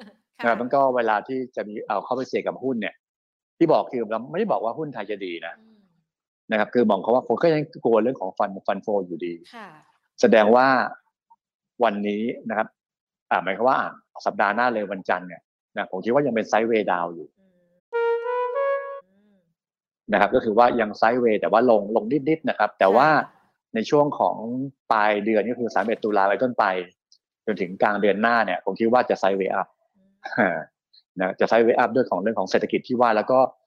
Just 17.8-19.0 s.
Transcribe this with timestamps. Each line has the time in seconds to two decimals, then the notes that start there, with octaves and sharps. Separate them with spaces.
17.94 A#4
18.25 B4
18.55 C#5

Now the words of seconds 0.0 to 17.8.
ค่ะนะครับมันก็เวลาที่จะมีเอาเข้าไปเสี่ยงกับหุ้นเนี่ยที่บอกคือเราไม่ได้บอกว่าหุ้นไทยจะดีนะอืม นะครับ คือมองเขาว่าคนก็ยังกลัวเรื่องของ fund fund flow อยู่ดีค่ะ แสดงว่าวันนี้นะครับอ่าหมายความว่าอะสัปดาห์หน้าเลยวันจันทร์เนี่ย นะผมคิดว่ายังเป็น sideway down อยู่อื